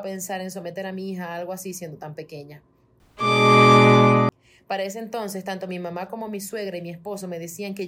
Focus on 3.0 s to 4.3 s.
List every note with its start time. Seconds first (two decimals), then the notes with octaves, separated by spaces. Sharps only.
3.21 B2 G#3 D4 D6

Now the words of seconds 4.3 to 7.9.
Para ese entonces, tanto mi mamá como mi suegra y mi esposo me decían que